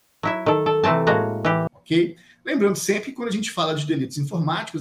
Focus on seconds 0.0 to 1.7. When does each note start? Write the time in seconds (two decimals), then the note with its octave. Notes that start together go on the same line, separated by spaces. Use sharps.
0.23 F#3 E4 E5
0.46 D#3 A4
0.66 A4
0.84 C3 E3 A3 C4 A5
1.07 A2 G#3 A#3 F#4 A#5
1.45 E3 G4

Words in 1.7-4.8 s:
ok? Lembrando sempre que quando a gente fala de delitos informáticos,